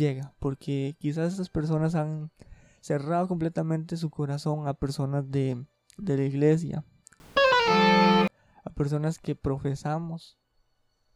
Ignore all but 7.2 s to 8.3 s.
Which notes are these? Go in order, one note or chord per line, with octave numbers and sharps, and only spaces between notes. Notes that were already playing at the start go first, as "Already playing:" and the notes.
C#5
C5
B4
A#4
F3 G3 A4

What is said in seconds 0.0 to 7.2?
llega, porque quizás estas personas han cerrado completamente su corazón a personas de, de la iglesia,